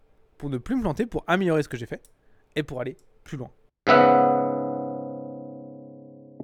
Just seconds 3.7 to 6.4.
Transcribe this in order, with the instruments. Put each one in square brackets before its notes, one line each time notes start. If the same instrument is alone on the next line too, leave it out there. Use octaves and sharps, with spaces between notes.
[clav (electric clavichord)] G#2 C#3 B3 E5 F#5